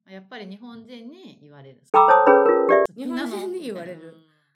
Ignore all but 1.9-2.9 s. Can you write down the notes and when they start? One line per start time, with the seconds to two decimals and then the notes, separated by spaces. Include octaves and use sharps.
1.94 A4 G5 A#5 B5 D6 E6
2.08 C5 C#5 A5 D#6
2.26 C#4 G#4 B4 C#5 B5
2.46 F4 A#4
2.69 G4 D5 E5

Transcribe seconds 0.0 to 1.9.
やっぱり日本人に言われる。